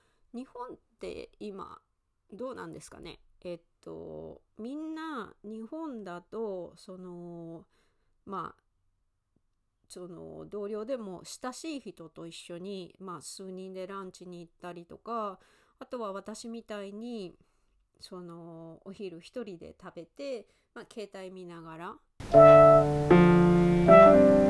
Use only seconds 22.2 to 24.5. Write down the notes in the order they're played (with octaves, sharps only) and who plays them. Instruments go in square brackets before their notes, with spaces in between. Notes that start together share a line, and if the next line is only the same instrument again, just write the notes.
[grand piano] D3 [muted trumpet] E5
[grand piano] F3
[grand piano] G3 [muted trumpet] E5
[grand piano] D4
C4